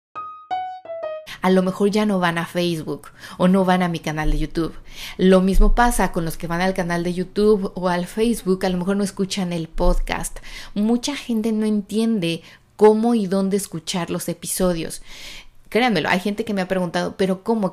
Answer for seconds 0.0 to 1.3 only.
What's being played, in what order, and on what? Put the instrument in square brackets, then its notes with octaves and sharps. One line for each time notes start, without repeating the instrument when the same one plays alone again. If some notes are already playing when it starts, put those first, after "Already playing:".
[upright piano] D#6
F#5
E5
D#5